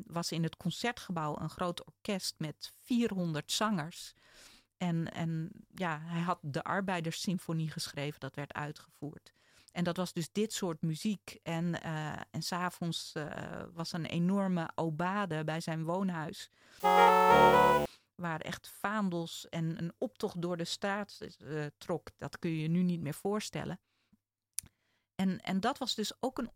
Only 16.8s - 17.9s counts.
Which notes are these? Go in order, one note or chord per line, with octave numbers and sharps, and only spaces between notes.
F#3 G#4
A#4
A4
D2 A#4
B4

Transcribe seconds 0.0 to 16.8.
was in het concertgebouw een groot orkest met 400 zangers. En, en ja, hij had de Arbeiderssymfonie geschreven, dat werd uitgevoerd. En dat was dus dit soort muziek. En, uh, en s'avonds uh, was een enorme obade bij zijn woonhuis.